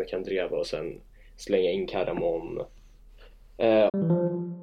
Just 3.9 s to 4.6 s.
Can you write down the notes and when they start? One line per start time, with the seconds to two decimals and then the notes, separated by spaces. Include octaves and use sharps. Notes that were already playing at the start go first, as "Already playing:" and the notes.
3.94 G3
4.02 E3
4.10 F3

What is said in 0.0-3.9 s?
med Kandreva och sen slänga in Karamon uh,